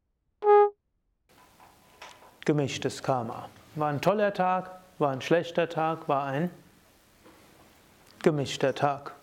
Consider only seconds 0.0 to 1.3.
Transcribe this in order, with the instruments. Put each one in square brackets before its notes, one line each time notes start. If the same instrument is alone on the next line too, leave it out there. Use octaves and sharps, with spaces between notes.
[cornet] G#4